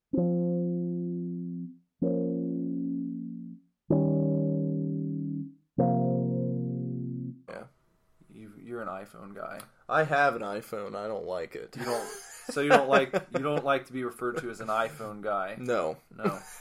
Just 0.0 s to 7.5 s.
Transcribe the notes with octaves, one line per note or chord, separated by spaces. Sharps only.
F3 C4
F3 A#3 C#4
D#3 G3 C#4
C3 F3 A#3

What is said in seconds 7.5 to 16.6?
Yeah. You, you're an iPhone guy. I have an iPhone. I don't like it. You don't. so you don't like you don't like to be referred to as an iPhone guy. No. No.